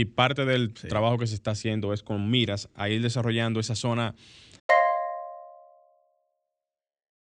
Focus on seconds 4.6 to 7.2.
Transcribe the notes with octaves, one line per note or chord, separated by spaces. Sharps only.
C#5 D#5 F5 C6 A#6 C7